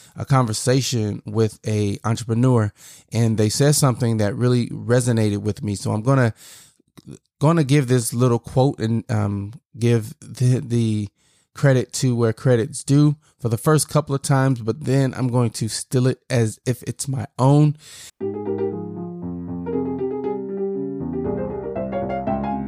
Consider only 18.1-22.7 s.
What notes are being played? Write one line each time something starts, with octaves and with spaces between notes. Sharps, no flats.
G#2 G4
G#4
G#2 G4 A#4
G4 A#4
F3 G#4
F3
F2
F2
A#4
C3 G#4
G#4
C3 G4
G#4
G3 G#4
G3
G4
C#3
E2
G4
C2 G#4
G#4 C5
G3 G#4
G4 A#4
C2 C5 E5
C#5 F5
C2
C#5 F5
C#2 E5 G5
F5 G#5
C3